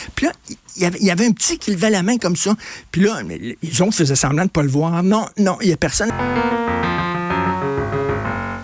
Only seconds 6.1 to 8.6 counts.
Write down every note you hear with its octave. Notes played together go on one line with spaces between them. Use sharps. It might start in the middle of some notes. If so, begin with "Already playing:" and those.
Already playing: F1
B3
A#3
A#3
F2
F3
F3
F3
F#2
F#3
C#3
G#1
C#3
G#1
F#1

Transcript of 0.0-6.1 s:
Puis là, il y, avait, un petit qui levait la main comme ça. Puis là, les autres faisaient semblant de pas le voir. Non, non, il y a personne.